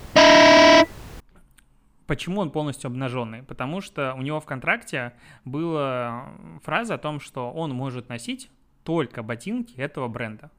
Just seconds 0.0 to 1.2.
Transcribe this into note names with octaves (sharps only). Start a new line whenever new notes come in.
D#4 E4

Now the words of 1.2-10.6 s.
Почему он полностью обнаженный? Потому что у него в контракте была фраза о том, что он может носить только ботинки этого бренда.